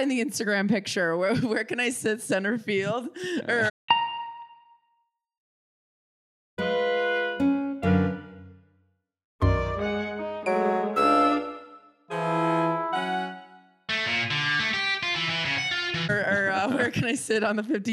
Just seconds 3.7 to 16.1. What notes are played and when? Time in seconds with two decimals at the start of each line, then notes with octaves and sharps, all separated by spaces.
3.91 A#5
6.59 G#3 F4 B4
7.40 C#4
7.83 F#2 D3 A#4 B4 F5
9.42 B1 F#2 D#3 D5 C6
9.78 G#3 F#5
10.18 D#4
10.46 F#3 G#3 A3 D7
10.96 C#2 D4 F5 E6
12.11 E3 F3 E4 G#4
12.93 F#3 C#4 F#5
13.90 A3
14.06 A#2
14.31 D3
14.59 A3
14.74 G4
15.03 F4
15.15 E3
15.30 E3
15.45 C#3
15.58 F#5
15.71 F4
15.94 E3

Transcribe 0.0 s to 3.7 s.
in the Instagram picture. Where where can I sit center field, or